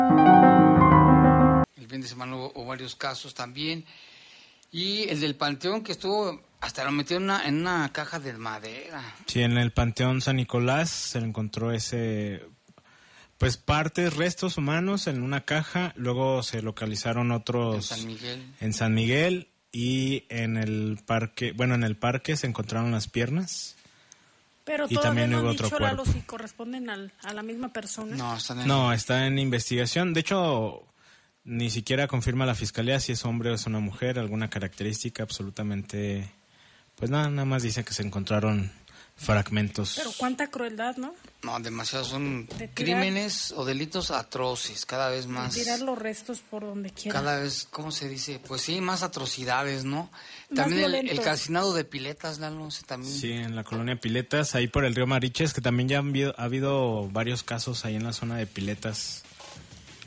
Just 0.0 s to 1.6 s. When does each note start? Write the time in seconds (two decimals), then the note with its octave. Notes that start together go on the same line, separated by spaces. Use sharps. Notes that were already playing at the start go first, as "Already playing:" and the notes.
Already playing: C4 F#5
0.10 D#3
0.18 G5
0.26 F#3 F#5
0.33 G5
0.43 C4
0.59 D#3
0.76 D#2
0.81 C6
0.91 D#2 B5
1.08 C4
1.24 C4
1.40 C4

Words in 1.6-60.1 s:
El fin de semana hubo, varios casos también. Y el del Panteón que estuvo, hasta lo metió en una, en una caja de madera. Sí, en el Panteón San Nicolás se encontró ese pues partes, restos humanos en una caja, luego se localizaron otros en San Miguel, en San Miguel y en el parque, bueno, en el parque se encontraron las piernas. Pero y también no hubo otro cuerpo. si corresponden al, a la misma persona. No, en... no, está en investigación. De hecho, ni siquiera confirma la fiscalía si es hombre o es una mujer, alguna característica absolutamente, pues nada, nada más dice que se encontraron fragmentos. Pero cuánta crueldad, ¿no? No, demasiado. Son De tirar- crímenes o delitos atroces, cada vez más. Tirar los restos por donde quiera. Cada vez, ¿cómo se dice? Pues sí, más atrocidades, ¿no? Más También el, el calcinado de piletas, Lalo, ese también. Sí, en la colonia Piletas, ahí por el río Mariches, que también ya han habido, ha habido varios casos ahí en la zona de Piletas